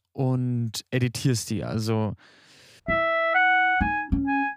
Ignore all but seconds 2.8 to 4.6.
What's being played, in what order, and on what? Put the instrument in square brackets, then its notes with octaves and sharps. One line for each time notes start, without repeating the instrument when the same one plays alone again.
[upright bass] E4 [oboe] E5
[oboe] F#5
[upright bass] D#4 [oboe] G#5
[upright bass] C#4
[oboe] G#5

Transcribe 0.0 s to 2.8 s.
und editierst die. Also